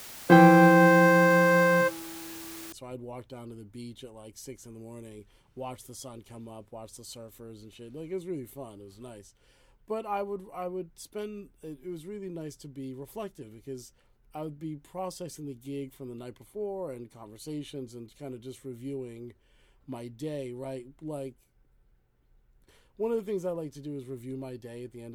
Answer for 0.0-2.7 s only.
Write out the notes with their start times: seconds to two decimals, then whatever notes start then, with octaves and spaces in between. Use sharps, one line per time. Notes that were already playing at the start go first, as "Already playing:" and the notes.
0.30 E3 F3 C5 G5